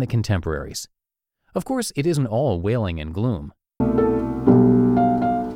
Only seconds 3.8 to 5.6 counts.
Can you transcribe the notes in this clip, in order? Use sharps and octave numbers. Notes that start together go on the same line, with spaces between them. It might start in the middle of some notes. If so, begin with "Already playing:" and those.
Already playing: C2 B2 A3
A4
B1 B2 G3
F5
F5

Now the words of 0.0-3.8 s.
the contemporaries. Of course, it isn't all wailing and gloom.